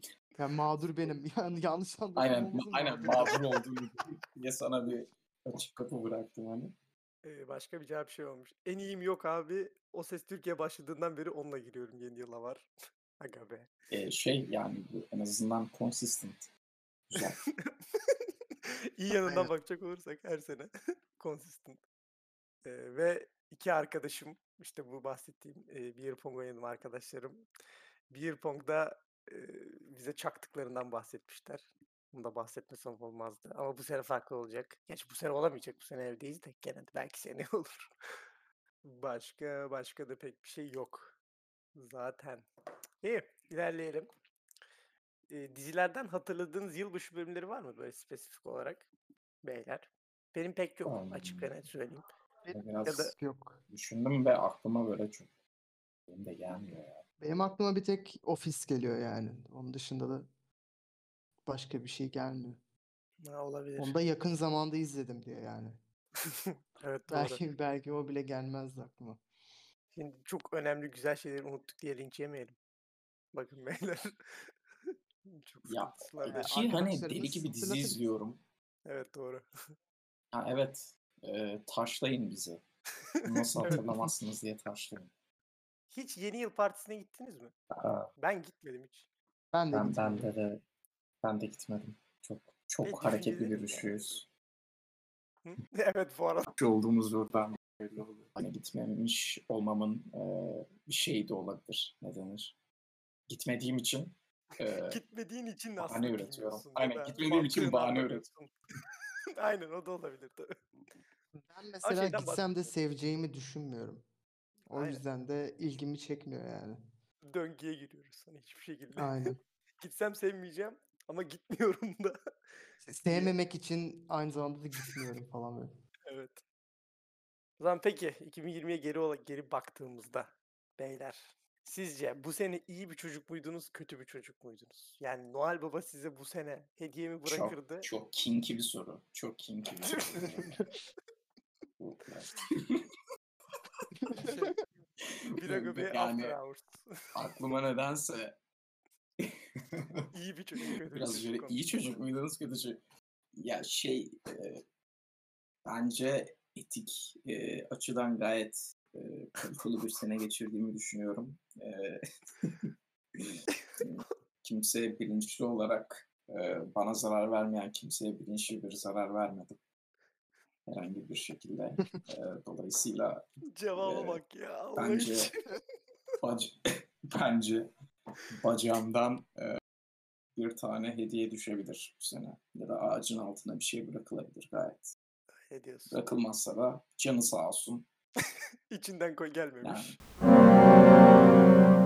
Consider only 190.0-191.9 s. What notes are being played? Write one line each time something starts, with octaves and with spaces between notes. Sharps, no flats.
C3 F#3 G3 A#3 C4